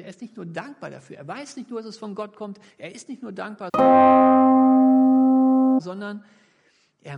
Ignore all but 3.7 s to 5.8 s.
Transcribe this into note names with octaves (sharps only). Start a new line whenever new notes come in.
C4 D#5